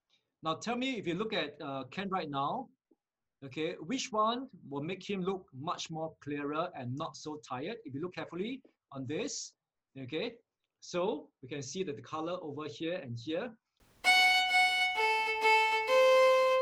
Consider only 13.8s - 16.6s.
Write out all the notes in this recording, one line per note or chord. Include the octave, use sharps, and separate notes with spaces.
F#5
F#5
A4
A4
C5